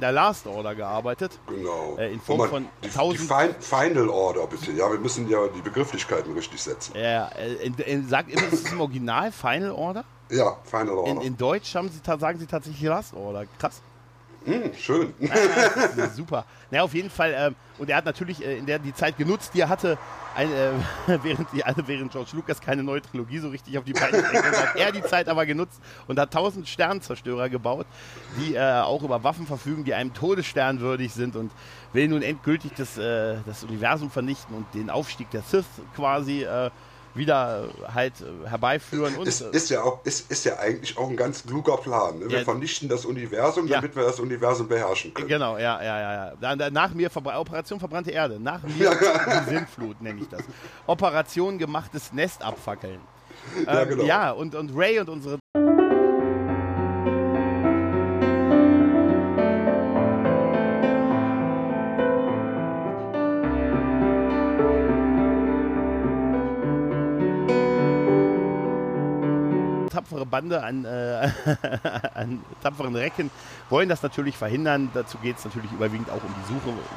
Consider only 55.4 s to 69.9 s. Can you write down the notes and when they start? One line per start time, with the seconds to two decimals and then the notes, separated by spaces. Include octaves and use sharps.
55.55 D4
55.67 E4
55.78 F#4
55.90 C4 G4
56.19 F#2
56.48 F#2
56.77 F#3
57.06 C4
57.34 F#2
57.63 F#2 E4
57.92 F#3
58.21 C4
58.51 F#2 D4
58.79 F#2
58.94 E4
59.08 F#3
59.37 A3 D5
59.67 C4 D5
59.95 A2 D5
60.25 E3 C5
60.53 A3
60.83 C4
61.11 A2
61.40 E3
61.70 A3
61.98 C4 B4
62.27 A2
62.57 E3
62.85 G3
63.14 D4
63.43 C2
63.72 C3
64.01 G3
64.30 D4
64.58 C2 A4
64.88 C3
65.17 G3
65.46 D4
65.76 C2
66.03 C3
66.33 B3
66.62 D3
66.91 D3
67.20 F#3
67.48 B3
67.77 D3
68.07 D3 G4
68.36 F#3
68.65 B3
68.94 D3
69.22 D3
69.51 F#3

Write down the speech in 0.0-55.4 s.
der Last Order gearbeitet. Genau. Äh, in Form mal, von die, tausend. Die Final Order, bitte. Ja, wir müssen ja die Begrifflichkeiten richtig setzen. Ja, äh, in, in, sagt, ist es im Original Final Order? Ja, Final Order. In, in Deutsch haben sie, sagen sie tatsächlich Last Order. Krass. Mm, schön. Ja, super. Na, auf jeden Fall. Ähm, und er hat natürlich äh, in der die Zeit genutzt, die er hatte, ein, äh, während, die, also während George Lucas keine neue Trilogie so richtig auf die Beine bringt, hat er die Zeit aber genutzt und hat tausend Sternzerstörer gebaut, die äh, auch über Waffen verfügen, die einem Todesstern würdig sind und will nun endgültig das, äh, das Universum vernichten und den Aufstieg der Sith quasi äh, wieder halt äh, herbeiführen. Und, ist, ist, ja auch, ist, ist ja eigentlich auch ein ganz kluger Plan. Ne? Wir ja, vernichten das Universum, ja. damit wir das Universum beherrschen können. Genau, ja, ja, ja. ja. Nach mir, Operation Verbrannte Erde, nach mir die Sintflut nenne ich das. Operation gemachtes Nest abfackeln. Ja, ähm, genau. ja, und, und Ray und unsere